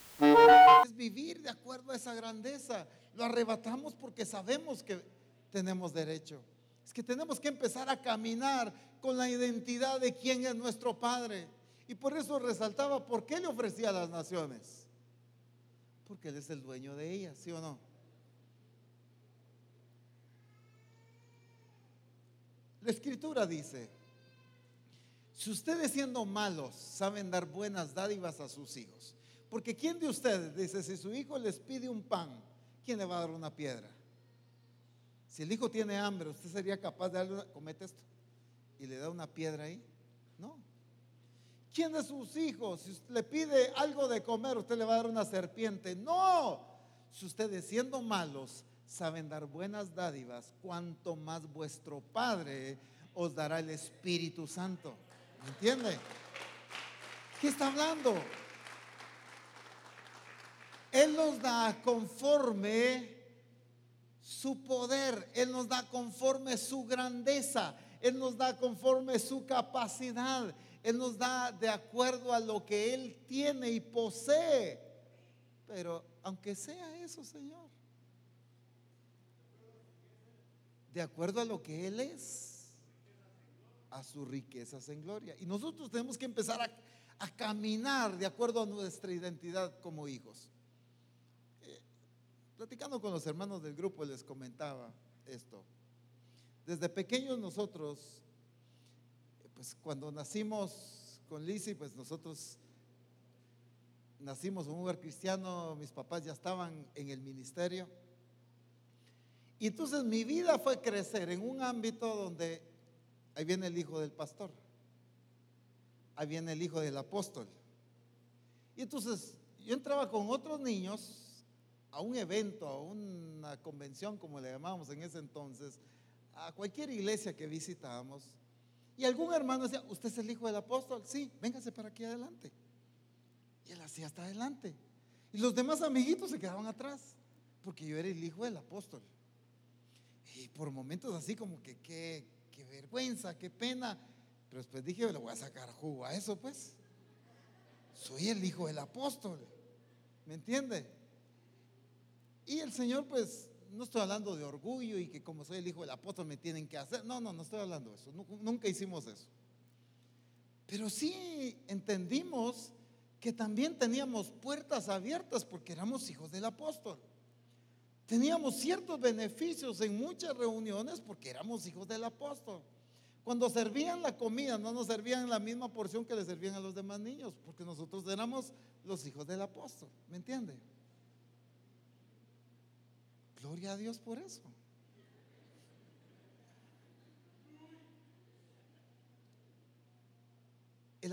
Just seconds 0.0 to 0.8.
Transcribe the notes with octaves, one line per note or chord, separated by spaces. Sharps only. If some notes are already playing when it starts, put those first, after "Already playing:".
D3
A#4
F#5
C6